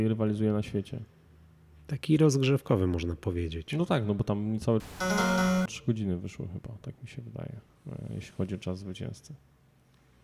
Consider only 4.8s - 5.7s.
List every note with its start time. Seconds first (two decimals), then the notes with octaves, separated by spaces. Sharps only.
5.01 F#3
5.10 G#3
5.18 F#3 A#3
5.38 F#3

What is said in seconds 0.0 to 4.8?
i rywalizuje na świecie. Taki rozgrzewkowy można powiedzieć. No tak, no bo tam niecałe